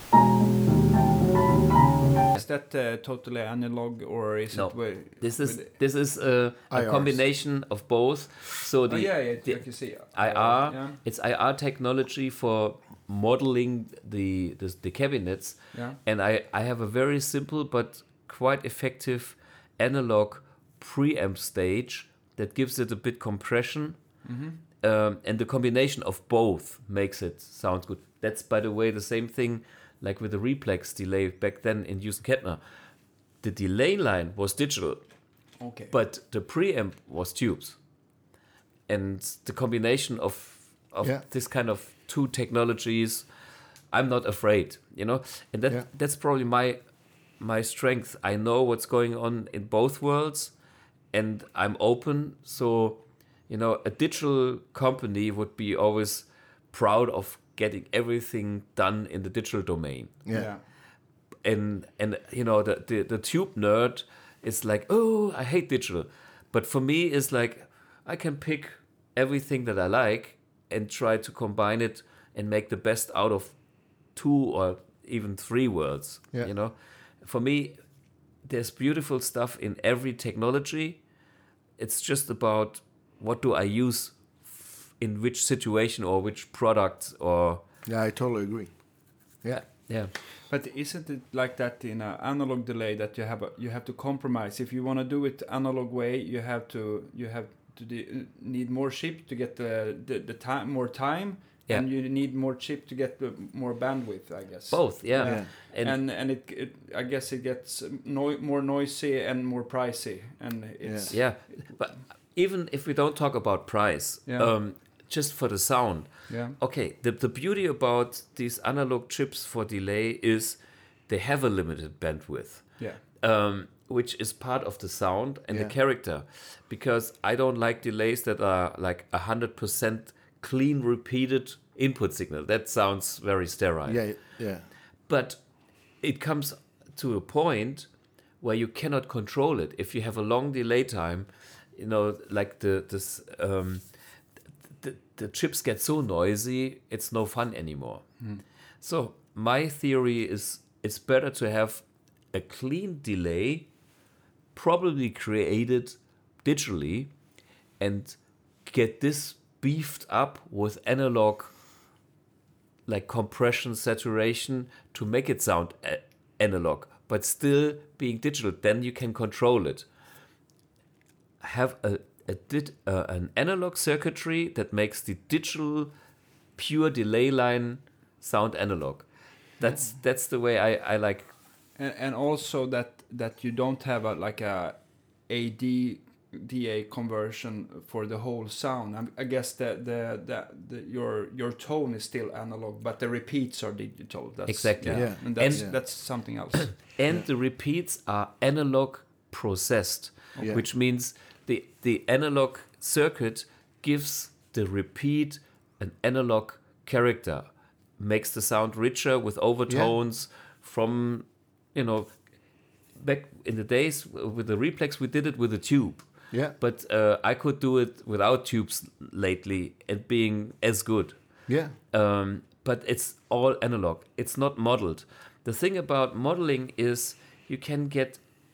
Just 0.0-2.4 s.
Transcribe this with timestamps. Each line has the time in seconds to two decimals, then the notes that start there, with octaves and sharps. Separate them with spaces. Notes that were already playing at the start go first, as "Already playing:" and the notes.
0.13 E1 G#5 A#5
0.41 E1
0.67 D#2
0.94 E1 G5 A5
1.21 F#3
1.35 A5 B5
1.48 D#2
1.70 B5
1.75 C#3 G#5 A#5
2.02 C#3
2.16 G5 A5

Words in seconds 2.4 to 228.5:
Is that uh, totally analog or is No. it? wi- this is with- this is a, a combination of both so the oh, yeah, yeah, the I see. IR, Yeah. it's IR technology for modeling the, the the cabinets, Yeah. and I I have a very simple but quite effective analog preamp stage that gives it a bit compression, um, and the combination of both makes it sound good. That's by the way the same thing like with the Replex delay back then in Hughes and Kettner. The delay line was digital, Okay. but the preamp was tubes and the combination of of Yeah. this kind of two technologies i'm not afraid you know and that Yeah. that's probably my my strength. I know what's going on in both worlds and i'm open. So you know a digital company would be always proud of getting everything done in the digital domain. Yeah. and and you know the, the the tube nerd is like oh i hate digital. But for me it's like i can pick everything that i like and try to combine it and make the best out of two or even three worlds Yeah. you know for me there's beautiful stuff in every technology it's just about what do i use in which situation or which product or Yeah, I totally agree. Yeah. yeah But isn't it like that in an analog delay that you have a, you have to compromise? If you want to do it analog way, you have to you have to de- need more chip to get the the, the time more time, Yeah. and you need more chip to get more bandwidth. I guess both yeah, Yeah. And and and, it, it I guess it gets no, more noisy and more pricey, and it's Yeah, but even if we don't talk about price, Yeah. um, just for the sound. yeah Okay, the, the beauty about these analog chips for delay is they have a limited bandwidth, yeah um, which is part of the sound and Yeah. the character. Because I don't like delays that are like 100% clean, repeated input signal. That sounds very sterile Yeah. Yeah. but it comes to a point where you cannot control it if you have a long delay time you know like the this um, the, the chips get so noisy it's no fun anymore so my theory is it's better to have a clean delay probably created digitally and get this beefed up with analog like compression saturation to make it sound analog but still being digital then you can control it. Have a, a did, uh, an analog circuitry that makes the digital pure delay line sound analog. That's that's the way i, I like and, and also that that you don't have a like a AD DA uh, conversion for the whole sound. I, I guess the, the the the your your tone is still analog, but the repeats are digital. That's, Exactly. Yeah. and that's And- that's something else. and the repeats are analog processed, Yeah. which means the the analog circuit gives the repeat an analog character, makes the sound richer with overtones from you know back in the days with the Replex we did it with a tube. Yeah. But uh, I could do it without tubes lately and being as good Yeah. um, but it's all analog. It's not modeled. The thing about modeling is you can get